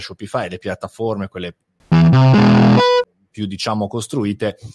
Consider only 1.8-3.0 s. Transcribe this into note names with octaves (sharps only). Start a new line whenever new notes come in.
E3 B3
C3
B2 G#3
B4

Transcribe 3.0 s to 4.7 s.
più diciamo costruite,